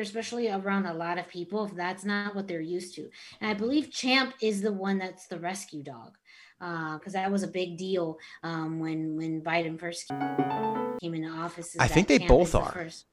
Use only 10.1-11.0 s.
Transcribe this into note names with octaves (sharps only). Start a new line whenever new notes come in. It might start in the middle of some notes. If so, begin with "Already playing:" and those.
Already playing: C#3 F#5
C#4 F#5
C#3 F#5
A5
A3
A5
B3 A4